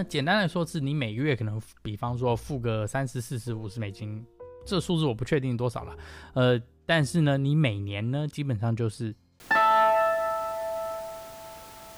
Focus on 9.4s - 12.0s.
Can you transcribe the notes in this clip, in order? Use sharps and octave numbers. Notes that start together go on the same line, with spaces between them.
E5 A5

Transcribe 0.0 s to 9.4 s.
简单来说，是你每个月可能，比方说付个三十、四十、五十美金。这数字我不确定多少了，呃，但是呢，你每年呢，基本上就是